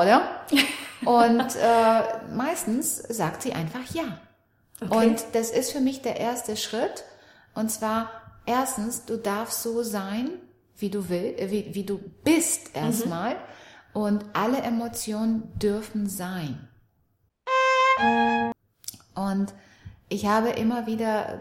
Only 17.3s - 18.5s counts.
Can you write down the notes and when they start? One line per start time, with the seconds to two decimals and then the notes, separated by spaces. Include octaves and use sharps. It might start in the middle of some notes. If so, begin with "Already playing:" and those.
17.49 C5
18.00 A#3 G#5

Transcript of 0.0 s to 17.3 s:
oder? Und äh, meistens sagt sie einfach ja. Okay. Und das ist für mich der erste Schritt. Und zwar erstens, du darfst so sein, wie du will, äh, wie, wie du bist erstmal. Mhm. Und alle Emotionen dürfen sein.